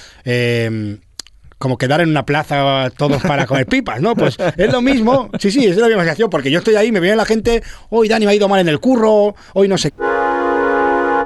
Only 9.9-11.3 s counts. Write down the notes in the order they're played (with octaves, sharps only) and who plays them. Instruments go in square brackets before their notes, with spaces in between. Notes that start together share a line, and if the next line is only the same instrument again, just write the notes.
[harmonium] C#4 F4 G#4 A#4 B4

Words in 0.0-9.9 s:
eh, como quedar en una plaza todos para comer pipas, ¿no? Pues es lo mismo, sí, sí, es la misma sensación, porque yo estoy ahí, me viene la gente, hoy Dani me ha ido mal en el curro, hoy no sé